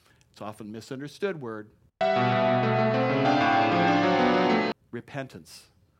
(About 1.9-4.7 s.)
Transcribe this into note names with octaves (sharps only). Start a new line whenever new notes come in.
G3 E5 F#5
B2
B2
B2
A3
A3
C4
C#3
D4 F5 G5
A2
D4
F3
D4
F#3
B3
F#3
A3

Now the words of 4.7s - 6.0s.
repentance.